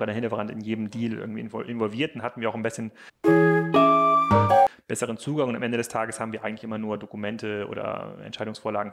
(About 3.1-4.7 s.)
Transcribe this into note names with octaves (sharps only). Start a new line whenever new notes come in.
E3 E4 G#4
C#4 G#4 E5 D6
G#2 A#4 D5 A#5
C#5 F#5 G5